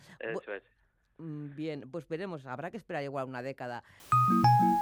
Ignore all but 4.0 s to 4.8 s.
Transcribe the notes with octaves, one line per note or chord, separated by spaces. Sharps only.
B2 D#6
F#3 A#3 E4
B2 G#5
F#3 A#3 E4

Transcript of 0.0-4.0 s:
Bu- Eso es. Mm, Bien, pues veremos. Habrá que esperar igual una década